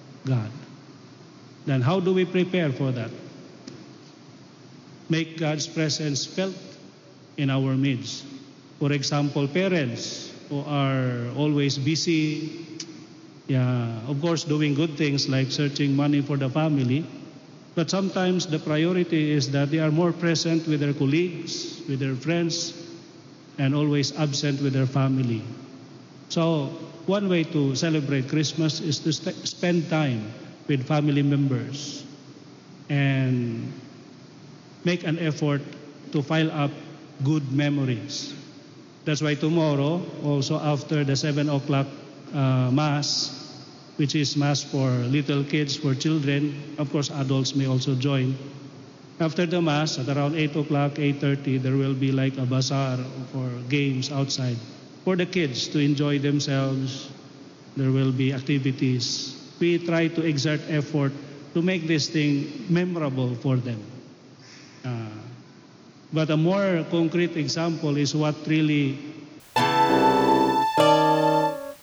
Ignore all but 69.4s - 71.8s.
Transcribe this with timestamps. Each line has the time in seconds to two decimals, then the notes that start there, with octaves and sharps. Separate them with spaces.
69.56 C#3 E3 B3 A5
69.89 C2
70.77 D#3 C#4 D5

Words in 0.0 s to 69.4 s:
God. Then how do we prepare for that? Make God's presence felt in our midst. For example, parents who are always busy yeah, of course, doing good things like searching money for the family. But sometimes the priority is that they are more present with their colleagues, with their friends, and always absent with their family. So, one way to celebrate Christmas is to st- spend time with family members and make an effort to file up good memories. That's why tomorrow, also after the 7 o'clock uh, Mass, which is Mass for little kids, for children. Of course, adults may also join. After the Mass, at around 8 o'clock, 8.30, there will be like a bazaar for games outside for the kids to enjoy themselves. There will be activities. We try to exert effort to make this thing memorable for them. Uh, but a more concrete example is what really